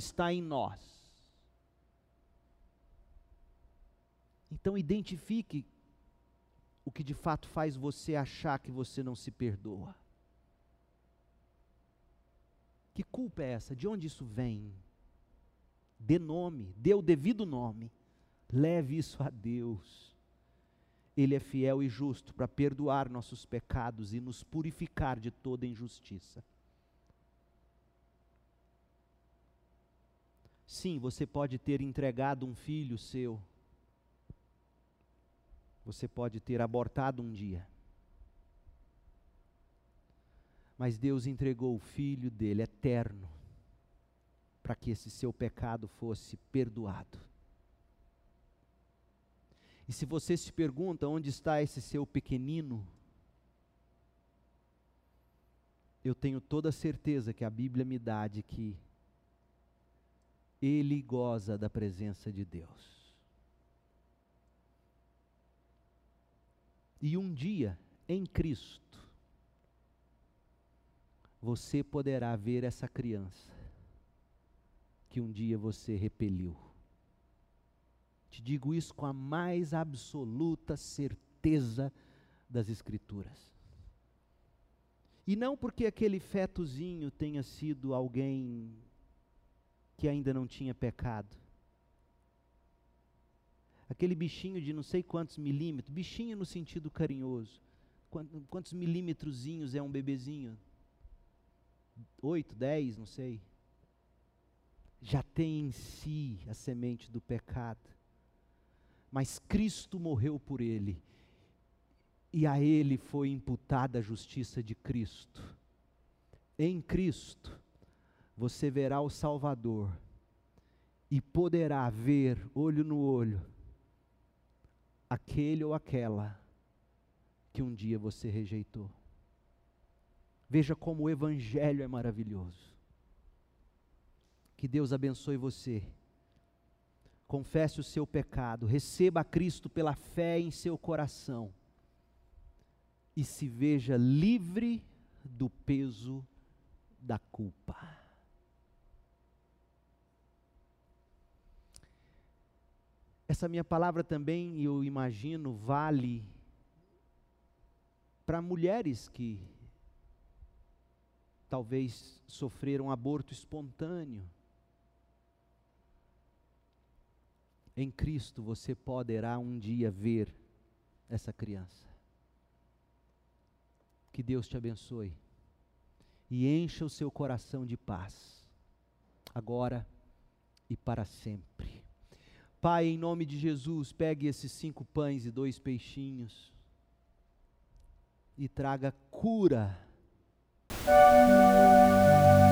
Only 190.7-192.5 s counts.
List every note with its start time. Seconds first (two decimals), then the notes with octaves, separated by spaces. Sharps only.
190.87 B3 D5 F#5
191.07 B3
191.26 G3
191.45 G3
191.65 B3
191.84 G2
192.05 D3
192.24 G2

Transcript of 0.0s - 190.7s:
está em nós. Então identifique o que de fato faz você achar que você não se perdoa. Que culpa é essa? De onde isso vem? Dê nome, dê o devido nome. Leve isso a Deus. Ele é fiel e justo para perdoar nossos pecados e nos purificar de toda injustiça. Sim, você pode ter entregado um filho seu você pode ter abortado um dia. Mas Deus entregou o Filho dele eterno para que esse seu pecado fosse perdoado. E se você se pergunta onde está esse seu pequenino, eu tenho toda a certeza que a Bíblia me dá de que ele goza da presença de Deus. E um dia, em Cristo, você poderá ver essa criança que um dia você repeliu. Te digo isso com a mais absoluta certeza das Escrituras. E não porque aquele fetozinho tenha sido alguém que ainda não tinha pecado. Aquele bichinho de não sei quantos milímetros, bichinho no sentido carinhoso. Quantos milímetrozinhos é um bebezinho? Oito, dez, não sei. Já tem em si a semente do pecado. Mas Cristo morreu por ele e a ele foi imputada a justiça de Cristo. Em Cristo, você verá o Salvador e poderá ver, olho no olho, aquele ou aquela que um dia você rejeitou. Veja como o Evangelho é maravilhoso. Que Deus abençoe você. Confesse o seu pecado, receba Cristo pela fé em seu coração e se veja livre do peso da culpa. Essa minha palavra também, eu imagino, vale para mulheres que talvez sofreram aborto espontâneo. Em Cristo você poderá um dia ver essa criança. Que Deus te abençoe e encha o seu coração de paz, agora e para sempre. Pai, em nome de Jesus, pegue esses cinco pães e dois peixinhos e traga cura